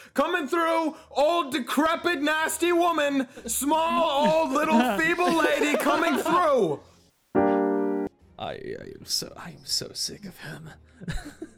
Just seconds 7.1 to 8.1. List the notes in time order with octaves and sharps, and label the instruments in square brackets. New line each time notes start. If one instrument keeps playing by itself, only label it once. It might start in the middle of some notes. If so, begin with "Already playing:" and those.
[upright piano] G3 A#3 D4 G4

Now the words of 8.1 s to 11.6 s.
I, I am so, I am so sick of him.